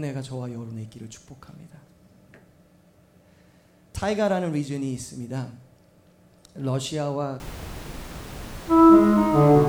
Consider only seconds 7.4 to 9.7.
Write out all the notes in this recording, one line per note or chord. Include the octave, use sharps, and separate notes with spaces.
E4
G#3
D#4
D3
B2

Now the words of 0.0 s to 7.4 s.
은혜가 저와 여러분의 있기를 축복합니다. 타이가라는 리전이 있습니다. 러시아와